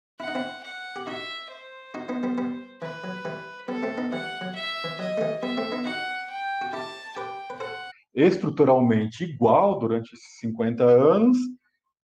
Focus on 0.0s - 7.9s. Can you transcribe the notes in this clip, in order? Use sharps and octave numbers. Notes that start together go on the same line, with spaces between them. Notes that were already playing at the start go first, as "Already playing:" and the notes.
E4 F#5
D#4
C4 E4
F#5
G4
D#4 F#4 E5
C5
D#4 F#4
B3 D#4
G3 B3
G3 B3
E3 B4
F#3
E3 G3
G3 B3 A4
A3 C4
B3 D#4
E3 G3 F#5
F#3
E5
E3
F#3 D#5
A3
E3 G3
G3 B3 E5
A3 C4
B3 D#4
D#4 F#4 F#5
G5
F#4
E4 G4 A5
G4 B4 G5
B4
A4 C5 F#5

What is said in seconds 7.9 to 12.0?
estruturalmente igual durante esses 50 anos,